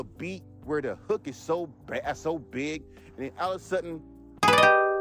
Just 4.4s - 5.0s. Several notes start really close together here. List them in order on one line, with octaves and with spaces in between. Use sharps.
G#4 B4 D5 D#5 G4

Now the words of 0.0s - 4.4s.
beat where the hook is so bad, so big, and then all of a sudden,